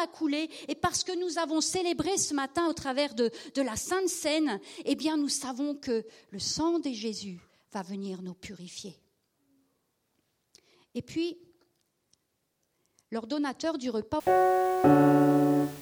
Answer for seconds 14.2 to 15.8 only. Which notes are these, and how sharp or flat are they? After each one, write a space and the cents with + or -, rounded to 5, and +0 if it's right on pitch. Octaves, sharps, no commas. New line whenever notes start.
F#4 +0 C#5 +0
D3 -20 C#4 -5 F#4 +5